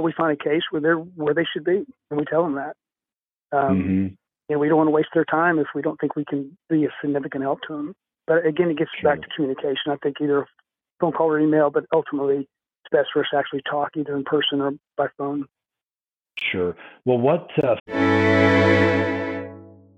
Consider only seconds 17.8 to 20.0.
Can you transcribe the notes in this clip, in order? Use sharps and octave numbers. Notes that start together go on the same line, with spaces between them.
G2 C#4 E4 A4 B4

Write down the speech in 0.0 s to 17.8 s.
we find a case where they're where they should be, and we tell them that. Um, hmm and we don't want to waste their time if we don't think we can be a significant help to them. But again, it gets Sure. back to communication. I think either phone call or email, but ultimately it's best for us to actually talk either in person or by phone. Sure. Well, what uh,